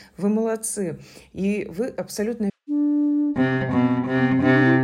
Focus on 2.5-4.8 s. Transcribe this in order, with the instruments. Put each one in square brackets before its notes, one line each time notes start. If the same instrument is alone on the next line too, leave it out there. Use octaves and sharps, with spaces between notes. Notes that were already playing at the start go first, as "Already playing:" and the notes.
[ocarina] D4
[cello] C3 [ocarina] C4
[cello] B2
[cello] C3 [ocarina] C4
[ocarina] B3
C4
[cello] C3 [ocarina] D4
[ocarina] D4
E4